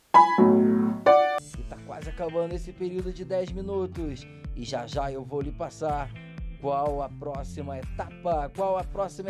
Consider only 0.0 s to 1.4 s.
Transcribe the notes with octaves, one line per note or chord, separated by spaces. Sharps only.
G#5 B5
B1 A2 F#3
D5 F#5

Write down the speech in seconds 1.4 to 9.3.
E tá quase acabando esse período de 10 minutos. E já já eu vou lhe passar qual a próxima etapa. Qual a próxima